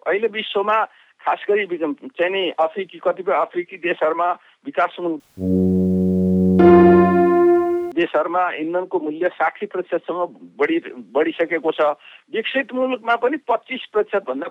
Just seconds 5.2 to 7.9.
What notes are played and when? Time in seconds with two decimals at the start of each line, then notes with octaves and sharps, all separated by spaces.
5.39 F#2
6.59 F4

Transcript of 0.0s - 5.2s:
अहिले विश्वमा खास गरी चाहिँ नि अफ्रिकी कतिपय अफ्रिकी देशहरूमा विकासमुख